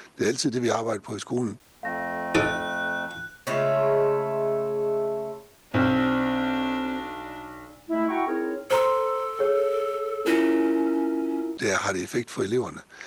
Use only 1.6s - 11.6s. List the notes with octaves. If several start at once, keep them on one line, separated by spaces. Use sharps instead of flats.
F2 A3 F5 A#6
D#4 A4 D6 F#6
C#3 G#3 A3 F4
B1 C4 D4
G#3 A3 E4
E4 F#4 F#5 G5 A#5 C#6
C4 D#4 E4 G#4 A#4 C#5
A4 C5 A#5 C6
G#4 C#5
C#4 E4 F4 A#4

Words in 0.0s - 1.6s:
Det er altid det, vi arbejder på i skolen.